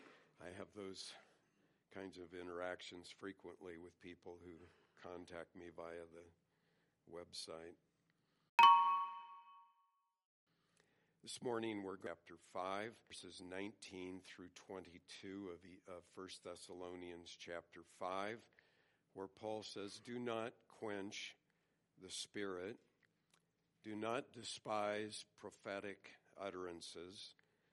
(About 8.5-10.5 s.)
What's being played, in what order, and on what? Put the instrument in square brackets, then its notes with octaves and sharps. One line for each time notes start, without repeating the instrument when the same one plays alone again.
[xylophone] A#5 C#6